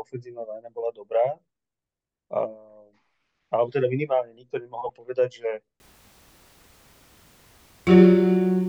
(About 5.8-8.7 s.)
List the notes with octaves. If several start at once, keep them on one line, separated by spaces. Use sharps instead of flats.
F#3 F4 G4 D5